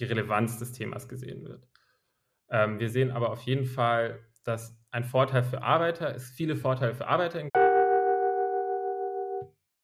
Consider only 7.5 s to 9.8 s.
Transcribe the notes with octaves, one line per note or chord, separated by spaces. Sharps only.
G4 A#4 F#5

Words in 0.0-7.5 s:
Relevanz des Themas gesehen wird. Ähm, wir sehen aber auf jeden Fall, dass ein Vorteil für Arbeiter, es viele Vorteile für ArbeiterInnen